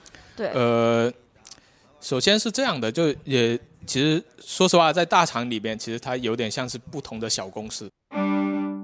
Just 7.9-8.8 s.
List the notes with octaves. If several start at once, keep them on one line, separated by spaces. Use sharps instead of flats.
G3 D4